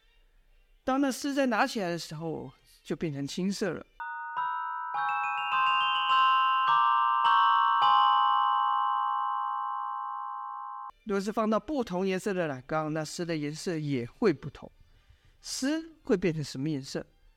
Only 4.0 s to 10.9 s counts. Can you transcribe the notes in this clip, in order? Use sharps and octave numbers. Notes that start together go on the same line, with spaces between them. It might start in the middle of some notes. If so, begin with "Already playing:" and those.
Already playing: A#5 D#6 F#6
B5 E6 G6
G#5 C#6 E6 G6
E7
D#7
F7
C6 D#6 G6 E7
F7
G7
F#7
C6 E6 G6 F7
A#5 D6 G6
A#5 C#6 E6 G6 F#7
G#5 C6 D#6 F#7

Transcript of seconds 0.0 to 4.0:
当那丝在拿起来的时候，就变成青色了。